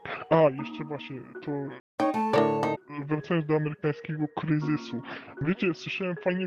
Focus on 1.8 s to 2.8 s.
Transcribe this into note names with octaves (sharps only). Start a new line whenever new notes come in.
D#4 C#5 G5
A3 A5
A2 D3 D4 A#4 C#5 D5
D#3 D#4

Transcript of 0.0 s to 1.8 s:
a, jeszcze właśnie, to